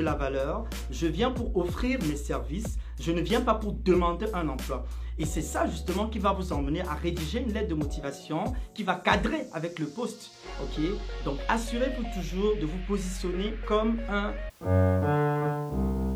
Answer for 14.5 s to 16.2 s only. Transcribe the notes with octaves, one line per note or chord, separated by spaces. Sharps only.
F#2
D3
C2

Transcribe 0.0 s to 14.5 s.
la valeur, je viens pour offrir mes services, je ne viens pas pour demander un emploi. Et c'est ça justement qui va vous emmener à rédiger une lettre de motivation qui va cadrer avec le poste. Ok? Donc assurez-vous toujours de vous positionner comme un